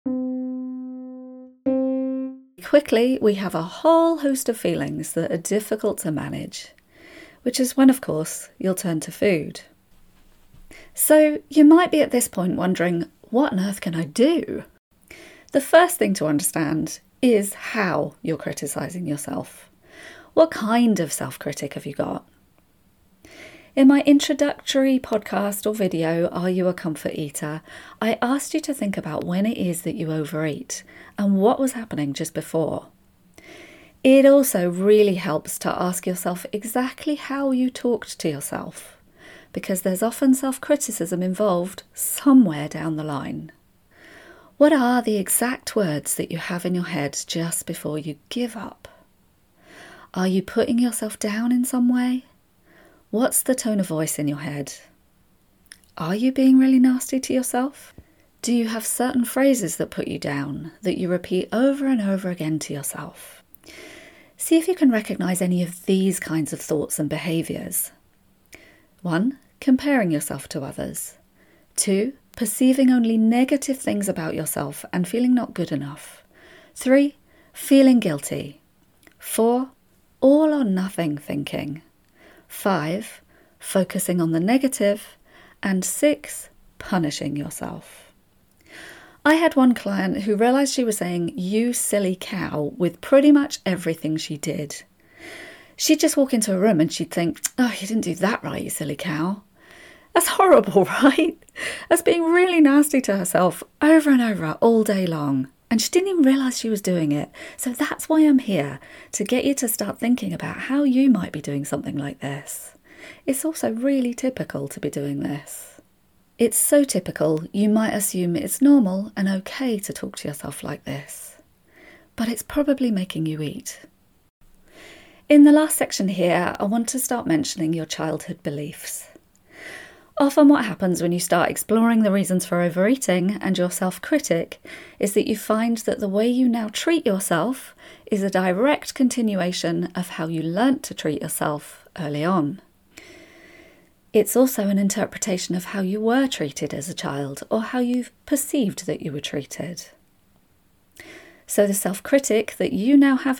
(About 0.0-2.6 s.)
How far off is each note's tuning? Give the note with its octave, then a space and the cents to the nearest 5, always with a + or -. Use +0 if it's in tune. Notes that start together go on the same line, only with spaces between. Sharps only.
C4 -40
C4 +10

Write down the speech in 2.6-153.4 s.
quickly, we have a whole host of feelings that are difficult to manage, which is when, of course, you'll turn to food. So, you might be at this point wondering, what on earth can I do? The first thing to understand is how you're criticising yourself. What kind of self critic have you got? In my introductory podcast or video, Are You a Comfort Eater? I asked you to think about when it is that you overeat and what was happening just before. It also really helps to ask yourself exactly how you talked to yourself, because there's often self criticism involved somewhere down the line. What are the exact words that you have in your head just before you give up? Are you putting yourself down in some way? What's the tone of voice in your head? Are you being really nasty to yourself? Do you have certain phrases that put you down that you repeat over and over again to yourself? See if you can recognize any of these kinds of thoughts and behaviors. 1. Comparing yourself to others. 2. Perceiving only negative things about yourself and feeling not good enough. 3. Feeling guilty. 4. All or nothing thinking. 5. Focusing on the. And 6. Punishing yourself. I had one client who realised she was saying, you silly cow, with pretty much everything she did. She'd just walk into a room and she'd think, oh, you didn't do that right, you silly cow. That's horrible, right? That's being really nasty to herself over and over all day long. And she didn't even realise she was doing it. So that's why I'm here to get you to start thinking about how you might be doing something like this. It's also really typical to be doing this. It's so typical, you might assume it's normal and okay to talk to yourself like this. But it's probably making you eat. In the last section here, I want to start mentioning your childhood beliefs. Often, what happens when you start exploring the reasons for overeating and your self critic is that you find that the way you now treat yourself is a direct continuation of how you learnt to treat yourself early on. It's also an interpretation of how you were treated as a child or how you've perceived that you were treated. So, the self critic that you now have